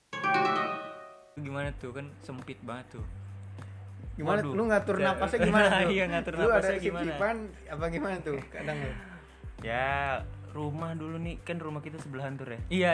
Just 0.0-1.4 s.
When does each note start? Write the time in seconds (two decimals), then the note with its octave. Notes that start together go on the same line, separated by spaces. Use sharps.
0.13 C#5
0.23 G4
0.34 F#4
0.45 E5
0.56 D#5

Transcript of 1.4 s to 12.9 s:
gimana tuh kan sempit banget tuh. Gimana Waduh. lu ngatur Ya, napasnya gimana tuh? iya, ngatur lu napasnya ada gimana? sip-sipan apa gimana tuh? Kadang lu. Ya rumah dulu nih kan rumah kita sebelahan tuh ya. Iya